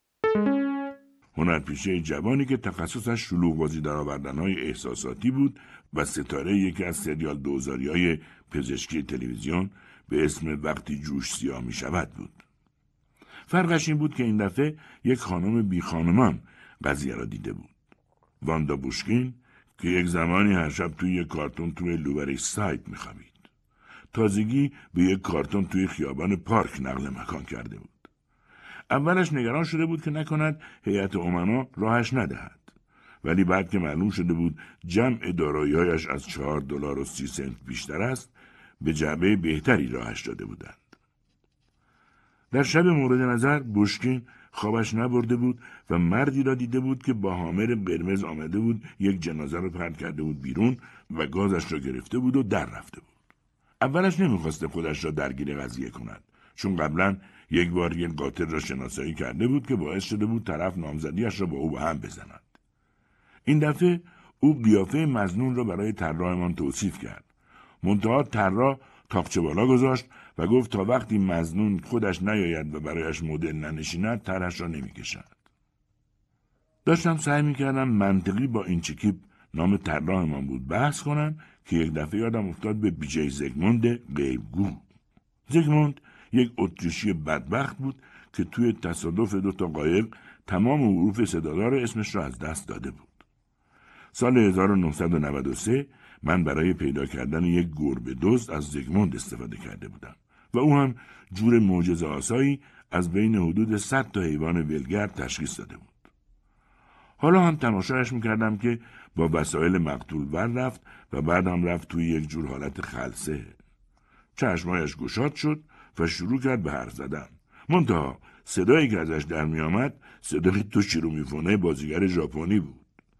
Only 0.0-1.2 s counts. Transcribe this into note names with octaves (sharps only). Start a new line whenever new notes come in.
A4
G#3
C#4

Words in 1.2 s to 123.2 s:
هنرپیشه جوانی که تخصصش شلوغ بازی در های احساساتی بود و ستاره یکی از سریال دوزاری های پزشکی تلویزیون به اسم وقتی جوش سیاه می شود بود. فرقش این بود که این دفعه یک خانم بی خانمان قضیه را دیده بود. واندا بوشکین که یک زمانی هر شب توی یک کارتون توی لوبری سایت میخوابید. تازگی به یک کارتون توی خیابان پارک نقل مکان کرده بود. اولش نگران شده بود که نکند هیئت امنا راهش ندهد. ولی بعد که معلوم شده بود جمع داراییهایش از چهار دلار و سی سنت بیشتر است به جعبه بهتری راهش داده بودند. در شب مورد نظر بوشکین خوابش نبرده بود و مردی را دیده بود که با حامر قرمز آمده بود یک جنازه را پرد کرده بود بیرون و گازش را گرفته بود و در رفته بود. اولش نمی‌خواسته خودش را درگیر قضیه کند چون قبلا یک بار یک قاتل را شناسایی کرده بود که باعث شده بود طرف نامزدیش را با او به هم بزند. این دفعه او قیافه مزنون را برای طراحمان توصیف کرد. منتها طراح تاقچه بالا گذاشت و گفت تا وقتی مزنون خودش نیاید و برایش مدل ننشیند طرحش را نمی‌کشد داشتم سعی می‌کردم منطقی با این چکیب نام طراحمان بود بحث کنم که یک دفعه یادم افتاد به بیجی زگموند غیبگو زگموند یک اتریشی بدبخت بود که توی تصادف دو تا قایق تمام حروف صدادار اسمش را از دست داده بود. سال 1993 من برای پیدا کردن یک گربه دزد از زگموند استفاده کرده بودم و او هم جور معجزه آسایی از بین حدود صد تا حیوان ولگرد تشخیص داده بود. حالا هم تماشایش می‌کردم که با وسایل مقتول ور رفت و بعد هم رفت توی یک جور حالت خلصه. چشمایش گشاد شد و شروع کرد به حرف زدن. منتها صدایی که ازش در میآمد صدای تو میفونه بازیگر ژاپنی بود.